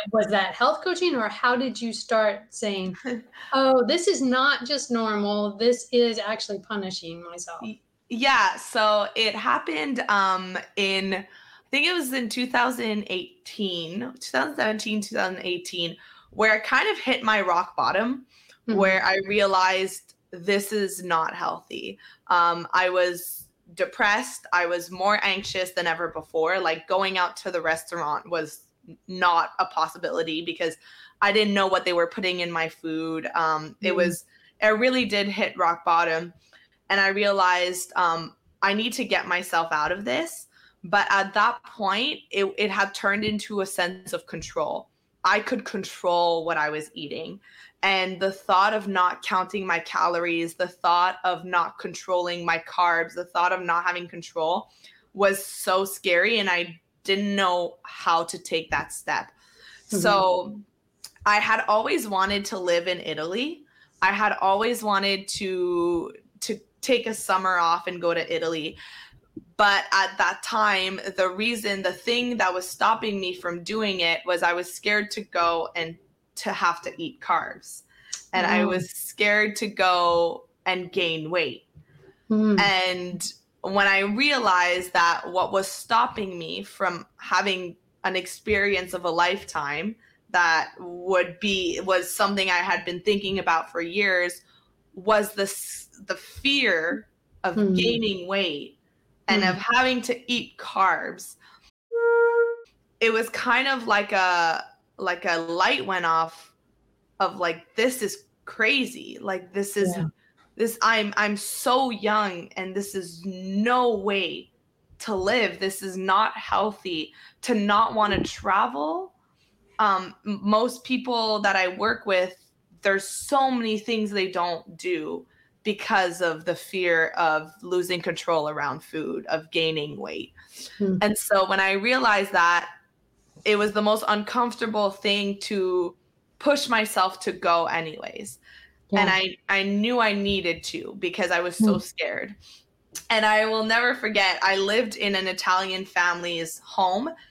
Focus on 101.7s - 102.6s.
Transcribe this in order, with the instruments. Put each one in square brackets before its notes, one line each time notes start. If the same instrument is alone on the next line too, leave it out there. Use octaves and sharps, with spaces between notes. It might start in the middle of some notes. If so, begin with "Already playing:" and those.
[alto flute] A#4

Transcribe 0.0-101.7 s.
Was that health coaching or how did you start saying, oh, this is not just normal. This is actually punishing myself? Yeah. So it happened um, in, I think it was in 2018, 2017, 2018, where it kind of hit my rock bottom, mm-hmm. where I realized this is not healthy. Um, I was depressed. I was more anxious than ever before. Like going out to the restaurant was not a possibility because I didn't know what they were putting in my food. Um, mm. It was, it really did hit rock bottom. And I realized um, I need to get myself out of this. But at that point, it, it had turned into a sense of control. I could control what I was eating. And the thought of not counting my calories, the thought of not controlling my carbs, the thought of not having control was so scary. And I didn't know how to take that step. Mm-hmm. So I had always wanted to live in Italy. I had always wanted to to take a summer off and go to Italy. But at that time, the reason, the thing that was stopping me from doing it was I was scared to go and to have to eat carbs. And mm. I was scared to go and gain weight. Mm. And when I realized that what was stopping me from having an experience of a lifetime that would be was something I had been thinking about for years was this the fear of mm. gaining weight and mm. of having to eat carbs.